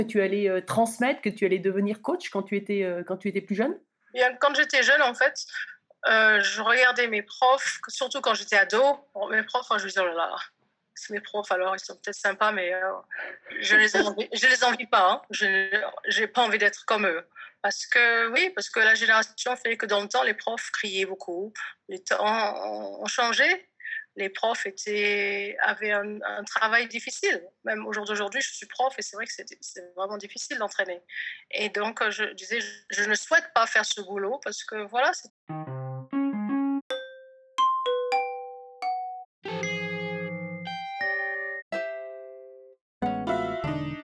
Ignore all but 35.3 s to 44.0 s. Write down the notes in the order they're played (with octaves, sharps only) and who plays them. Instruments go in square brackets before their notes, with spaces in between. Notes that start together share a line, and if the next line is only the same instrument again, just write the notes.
[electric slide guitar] D#3
C3
C#4
G#3
C#4
[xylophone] C5
C6
B4
G5
F#5
[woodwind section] G#2 E3 F3 [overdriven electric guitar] G4 A4
[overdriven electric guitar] G#4 [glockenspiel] C7
[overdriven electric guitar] G5
[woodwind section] G4 C#5 D5 [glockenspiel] A#6
[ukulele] G4 C5 E5
[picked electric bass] A1 G#3 B3 [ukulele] C#4 F#5
[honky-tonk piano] F4 F#4 E5 [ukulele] B5
[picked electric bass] E1 D3 [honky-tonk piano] D4 D#4